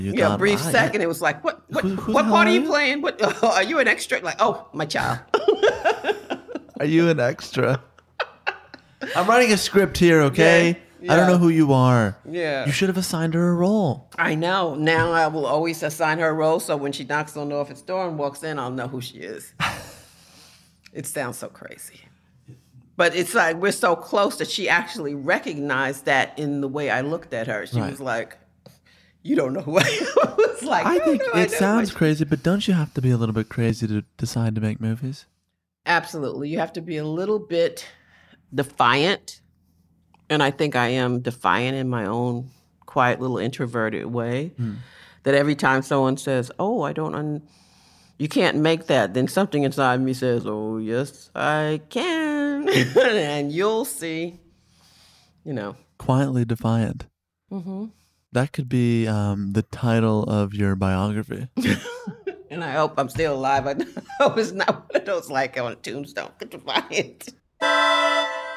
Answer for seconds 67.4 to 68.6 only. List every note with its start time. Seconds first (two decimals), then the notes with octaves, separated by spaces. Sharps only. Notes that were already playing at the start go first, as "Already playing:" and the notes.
67.62 D4 C5 E5 A5 B5